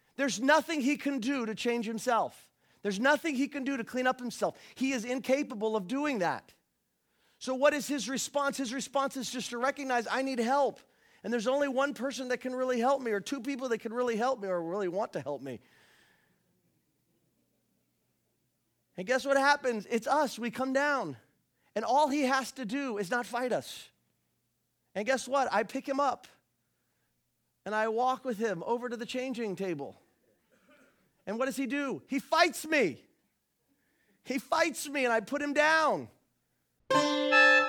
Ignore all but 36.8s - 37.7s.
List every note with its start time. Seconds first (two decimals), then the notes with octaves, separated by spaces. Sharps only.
36.90 D4 C5
37.31 G#5 A5 E6